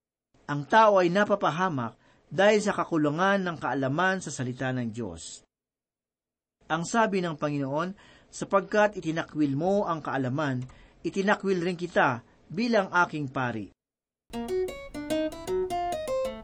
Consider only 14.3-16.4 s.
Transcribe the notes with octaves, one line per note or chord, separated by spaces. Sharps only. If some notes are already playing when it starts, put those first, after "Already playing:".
A#3
F#4
C#5
D4
D#4
E4
F#3
F4
D#5
C5
A3